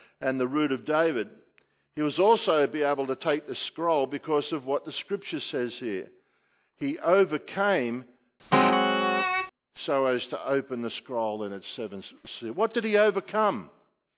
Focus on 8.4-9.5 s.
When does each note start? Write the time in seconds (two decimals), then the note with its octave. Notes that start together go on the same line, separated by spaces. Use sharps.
8.52 F3 F#3 G#3 C4 D#4
8.73 F#4